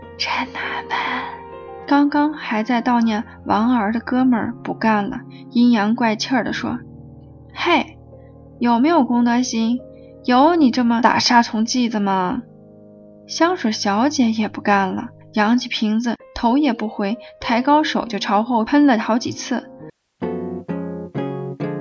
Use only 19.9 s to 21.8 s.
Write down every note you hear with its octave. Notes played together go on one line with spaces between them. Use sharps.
F#2 F3 B3 F#4 A4
F2 F3 G#3 C#4
C#2 C#3 F#3 C#4 G#4
D3 F3 G#3